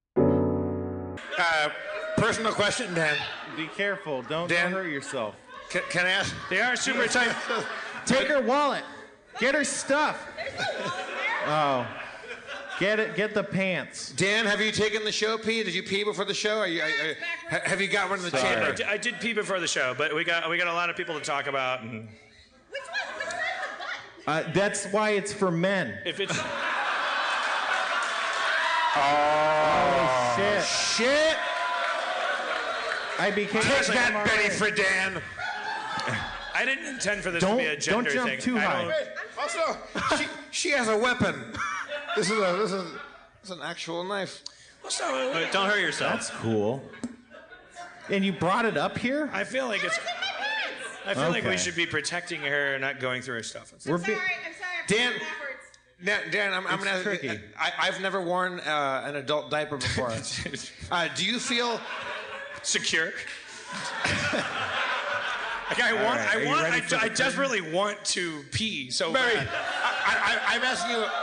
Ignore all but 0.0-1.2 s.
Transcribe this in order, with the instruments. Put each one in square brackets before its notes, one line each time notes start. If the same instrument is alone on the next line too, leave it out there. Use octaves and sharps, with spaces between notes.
[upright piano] F#2 D3 F#3 B3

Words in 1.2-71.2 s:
uh, personal question, Dan. Be careful. Don't, Dan? hurt yourself. Can, can I ask? They are super tight. Take her wallet. Get her stuff. Oh. Get it. Get the pants. Dan, have you taken the show pee? Did you pee before the show? Are you, are, are- have you got one in the Sorry. I chamber? did, I did pee before the show, but we got we got a lot of people to talk about. And Which one? Which one's the butt? Uh, that's why it's for men. if it's Oh, shit. Shit! I became. Take I'm that, all Betty right. Friedan. I didn't intend for this Don't- to be a gender don't jump thing. too I high. don't- Also, she, she has a weapon. This is a this is, this is an actual knife. Also, but don't hurt yourself. That's cool. And you brought it up here? I feel like it's. I feel like we should be protecting her and not going through her stuff. We're be- I'm sorry. Dan, Dan, Dan I'm, I'm It's gonna ask tricky. I, I've never worn uh, an adult diaper before. uh, do you feel? Secure. like I want, right, I want, ready I, I desperately want to pee so uh, Barry, bad. I, I, I'm asking you.